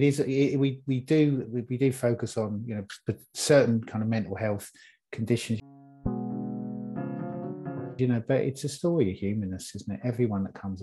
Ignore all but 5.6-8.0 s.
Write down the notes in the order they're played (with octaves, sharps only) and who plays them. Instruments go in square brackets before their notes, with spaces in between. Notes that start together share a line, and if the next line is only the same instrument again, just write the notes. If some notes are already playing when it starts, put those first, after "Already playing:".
Already playing: [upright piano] C#3
[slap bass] B2 G#3 B3 [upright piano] F#3
[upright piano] D3 F#3
C#3 F3
C#3 F3
F3
D3 F#3
C#3 F3
B2